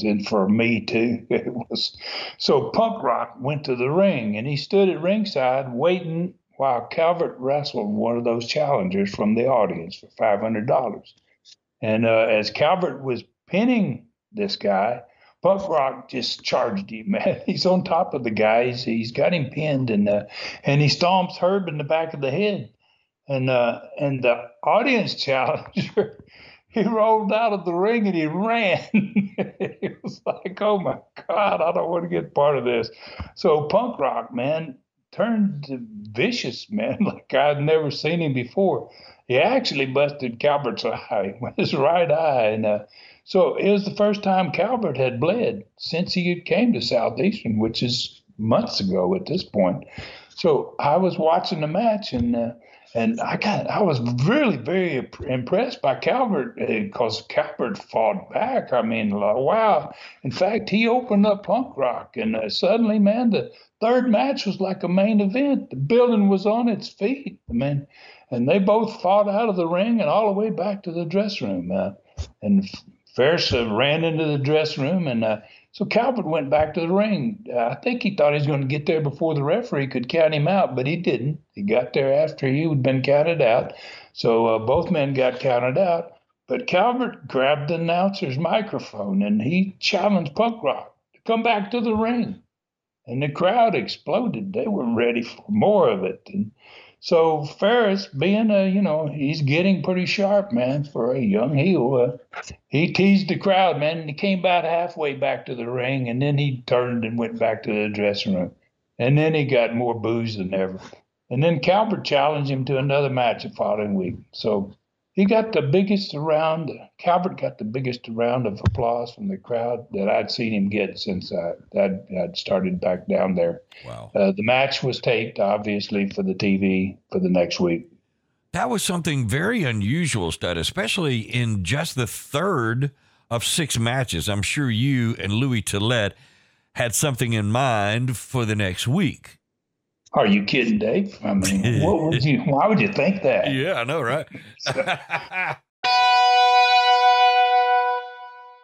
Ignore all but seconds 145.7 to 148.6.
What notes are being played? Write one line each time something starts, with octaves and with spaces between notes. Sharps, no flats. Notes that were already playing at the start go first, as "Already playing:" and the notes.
B4 F#5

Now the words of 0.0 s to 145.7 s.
and for me too. It was so Punk Rock went to the ring and he stood at ringside waiting while Calvert wrestled one of those challengers from the audience for five hundred dollars. And uh, as Calvert was pinning this guy, Punk Rock just charged him. Man, he's on top of the guy. He's, he's got him pinned, and uh, and he stomps Herb in the back of the head. And uh, and the audience challenger, he rolled out of the ring and he ran. it was like, oh my God, I don't want to get part of this. So punk rock, man, turned vicious, man, like I'd never seen him before. He actually busted Calvert's eye, with his right eye, and uh, so it was the first time Calvert had bled since he came to Southeastern, which is months ago at this point. So I was watching the match and. Uh, and I got I was really very impressed by Calvert because uh, Calvert fought back. I mean, like, wow! In fact, he opened up punk rock, and uh, suddenly, man, the third match was like a main event. The building was on its feet, man, and they both fought out of the ring and all the way back to the dressing room. Uh, and Ferris ran into the dressing room and uh, so Calvert went back to the ring. Uh, I think he thought he was going to get there before the referee could count him out, but he didn't. He got there after he had been counted out. So uh, both men got counted out. But Calvert grabbed the announcer's microphone and he challenged Punk Rock to come back to the ring. And the crowd exploded. They were ready for more of it. And so Ferris, being a, you know, he's getting pretty sharp, man, for a young heel. Uh, he teased the crowd, man, and he came about halfway back to the ring, and then he turned and went back to the dressing room. And then he got more booze than ever. And then Calvert challenged him to another match the following week. So he got the biggest round. Calvert got the biggest round of applause from the crowd that I'd seen him get since I, I'd, I'd started back down there. Wow. Uh, the match was taped, obviously, for the TV for the next week. That was something very unusual, Stud, especially in just the third of six matches. I'm sure you and Louis Tillet had something in mind for the next week. Are you kidding, Dave? I mean, what would you? Why would you think that? Yeah, I know, right? uh,